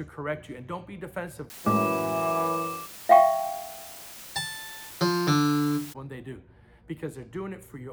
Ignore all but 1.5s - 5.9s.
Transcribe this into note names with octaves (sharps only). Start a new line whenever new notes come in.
F#2 A2 E3 G#3 D6
E5 F5 G5 C#6
A5
F3
D3